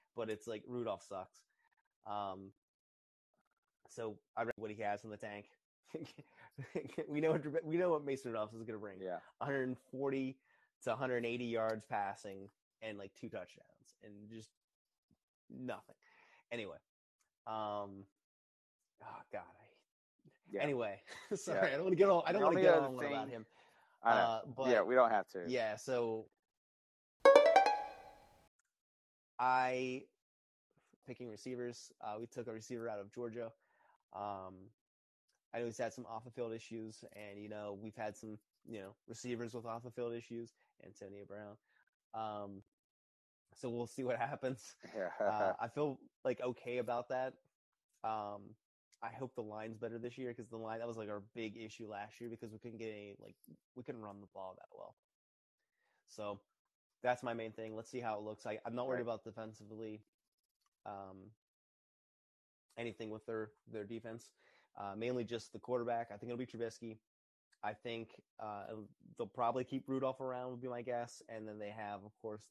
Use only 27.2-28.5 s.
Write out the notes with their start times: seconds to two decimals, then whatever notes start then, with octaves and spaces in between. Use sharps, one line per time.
27.25 C#5
27.35 D5
27.46 E5
27.56 G5
27.66 G#5